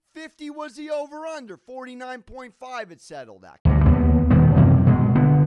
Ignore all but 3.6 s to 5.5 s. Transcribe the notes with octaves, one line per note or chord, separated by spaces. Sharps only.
D2 G2
D#2 B3
D#1 B2 D#3 B3
F#2 C3 D#3 E3
B2 G#3
D3 B3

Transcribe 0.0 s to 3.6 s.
50 was the over under. 49.5 it settled at.